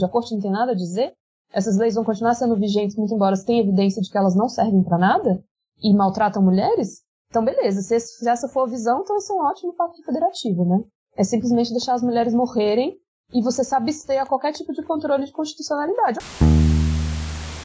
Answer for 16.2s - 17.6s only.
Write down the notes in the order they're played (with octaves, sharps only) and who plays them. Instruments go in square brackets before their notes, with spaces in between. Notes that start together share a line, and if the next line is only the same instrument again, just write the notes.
[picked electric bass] D#2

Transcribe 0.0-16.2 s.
A corte não tem nada a dizer? Essas leis vão continuar sendo vigentes, muito embora tenha evidência de que elas não servem para nada e maltratam mulheres, então beleza, se, se essa for a visão, então isso é um ótimo pacto federativo, né? É simplesmente deixar as mulheres morrerem e você se abster a qualquer tipo de controle de constitucionalidade.